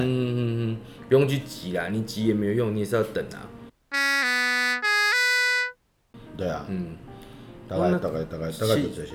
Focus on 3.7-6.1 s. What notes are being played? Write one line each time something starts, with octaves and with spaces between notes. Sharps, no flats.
C#4
B3
G#4
B4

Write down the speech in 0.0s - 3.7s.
嗯嗯嗯，不用去急啦，你急也没有用，你也是要等啊。